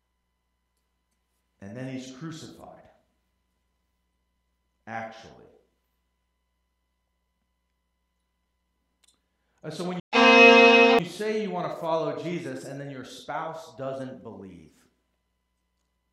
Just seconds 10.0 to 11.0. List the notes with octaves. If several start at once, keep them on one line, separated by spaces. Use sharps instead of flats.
A#3 C4